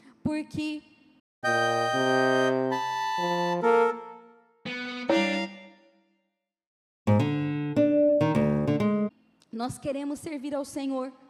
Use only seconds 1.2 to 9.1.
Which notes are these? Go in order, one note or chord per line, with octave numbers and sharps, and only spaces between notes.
A#2 D#5 G5 G6
C3
A5 B5
F3
A#3 A4 A#4
B3
G3 D4 E4 C#5 F5 A#5
G#2
D3
D4
D#3
D2
D3
G#3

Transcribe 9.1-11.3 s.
nós queremos servir ao Senhor